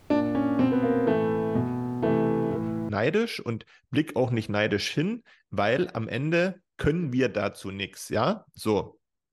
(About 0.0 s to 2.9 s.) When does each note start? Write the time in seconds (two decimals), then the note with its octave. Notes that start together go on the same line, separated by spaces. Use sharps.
0.10 A#2 D4
0.35 C#4
0.59 B2 C4
0.72 B3
0.83 A#3
1.06 A2 E3 A3
1.55 B2
2.02 C3 E3 A3
2.50 A2 E3